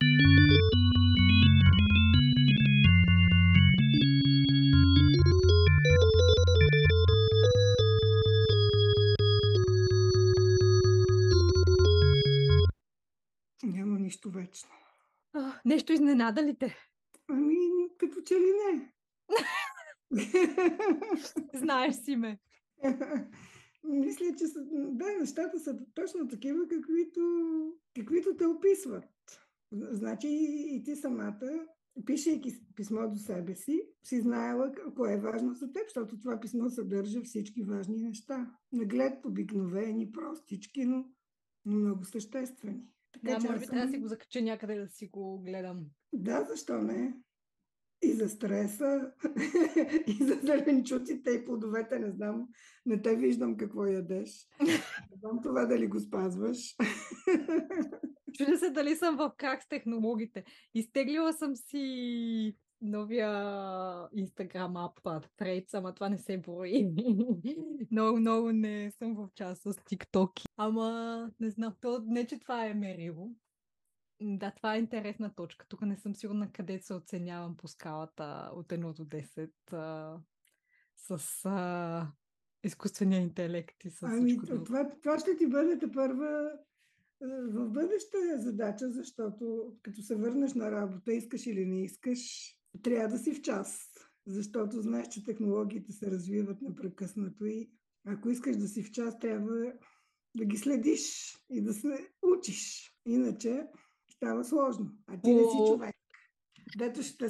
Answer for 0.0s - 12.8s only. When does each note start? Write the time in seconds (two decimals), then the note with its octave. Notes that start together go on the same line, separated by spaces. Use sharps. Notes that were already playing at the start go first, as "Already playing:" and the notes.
0.01 D3 B3
0.19 C#4
0.25 F#2
0.38 D4
0.49 F#2 G#4
0.55 A4
0.72 F#2 B3
0.95 F#2
1.17 F#2 F#3
1.29 G#3
1.42 C#3 A3
1.61 F#3
1.66 F2
1.73 F#3
1.79 G#3
1.90 F2
1.96 A3
2.14 C#3 B3
2.37 C#3
2.48 G#3
2.58 C#3 A3
2.66 G#3
2.84 F#2 F3
3.08 F#2
3.32 F#2
3.55 C#3 F#3
3.78 C#3 A3
3.94 D4
4.01 C#3 C#4
4.25 C#3
4.49 C#3
4.73 F2
4.96 C#3 D4
5.14 F4
5.19 F2
5.26 F4
5.32 F#4
5.43 F2
5.49 G#4
5.67 D3
5.85 F2 B4
6.02 A4
6.14 F2
6.19 B4
6.29 A4
6.37 F2 B4
6.47 B4
6.56 A4
6.61 D3
6.73 A4
6.84 F2
6.90 A4
7.08 G#2 A4
7.32 G#2
7.43 B4
7.55 G#2
7.79 G#2 A4
8.03 G#2
8.26 G#2
8.49 G#2 G#4
8.73 G#2
8.97 G#2
9.19 G#2 G#4
9.43 G#2
9.55 F#4
9.68 G#2
9.91 G#2
10.14 G#2
10.37 G#2
10.61 G#2
10.84 G#2
11.09 G#2
11.31 F2 F4
11.49 F#4
11.55 F2
11.67 F#4
11.79 F2
11.85 G#4
12.02 C#3
12.25 C#3
12.50 F2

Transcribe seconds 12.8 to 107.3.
Няма нищо вечно. А, нещо изненада ли те? Ами, като че ли не. Знаеш си ме. Мисля, че са, да, нещата са точно такива, каквито, каквито те описват. Значи и, ти самата, пишейки писмо до себе си, си знаела кое е важно за теб, защото това писмо съдържа всички важни неща. Наглед обикновени, простички, но, но много съществени. Така Да, може би съм- трябва да си го закача някъде да си го гледам. Да, защо не? И за стреса, и за зеленчуците и плодовете, не знам, не те виждам какво ядеш. Не знам това дали го спазваш. Чудя се дали съм в крак с технологиите. Изтеглила съм си новия Инстаграм ап Threads, ама това не се брои. много, много не съм в част с TikTok. Ама не знам, то, не че това е мерило. Да, това е интересна точка. Тук не съм сигурна къде се оценявам по скалата от 1 до 10 а, с а, изкуствения интелект и с Ами, всичко това, това ще ти бъде първа в бъдеще задача, защото като се върнеш на работа, искаш или не искаш, трябва да си в час. защото знаеш, че технологиите се развиват непрекъснато и ако искаш да си в час, трябва да ги следиш и да се учиш. Иначе става сложно. А ти не си човек. Дето ще